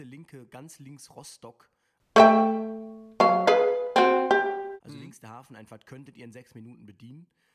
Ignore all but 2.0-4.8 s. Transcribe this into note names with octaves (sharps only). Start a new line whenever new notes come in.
A3 E5 G5
F#3 F5
G#4 B4 F5
C4 F#4
G4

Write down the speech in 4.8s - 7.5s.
also links der Hafeneinfahrt, könntet ihr in sechs Minuten bedienen.